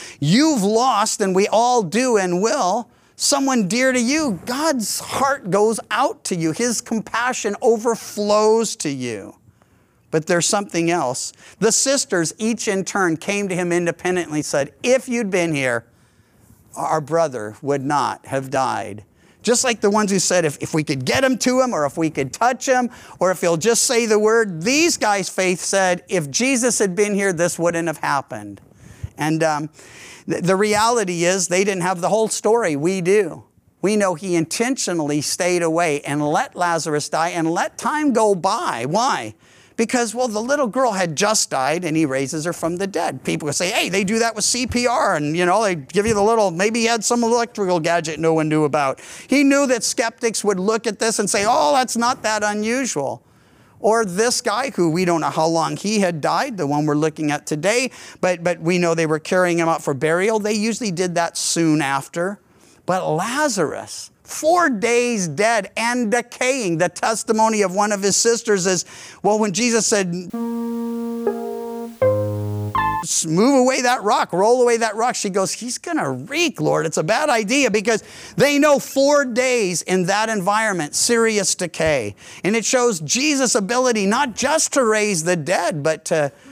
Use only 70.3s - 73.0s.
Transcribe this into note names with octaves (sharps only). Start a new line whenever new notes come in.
A#3
G#4
G#2 C5
G#1 A5 C6